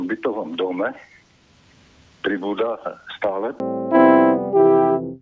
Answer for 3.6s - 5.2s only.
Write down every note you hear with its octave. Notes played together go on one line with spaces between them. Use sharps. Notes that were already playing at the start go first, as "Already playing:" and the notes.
Already playing: A2 G3 C4
F2 C3 G3 B3 C4 E4
F2 C3 E3 E4 G4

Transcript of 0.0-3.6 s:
bytovom dome pribúda stále